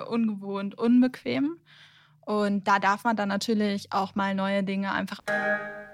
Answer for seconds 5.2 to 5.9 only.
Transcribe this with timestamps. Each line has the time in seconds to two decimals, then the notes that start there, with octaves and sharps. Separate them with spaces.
5.28 D#3 G#3
5.42 G#3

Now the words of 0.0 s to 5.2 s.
ungewohnt, unbequem. Und da darf man dann natürlich auch mal neue Dinge einfach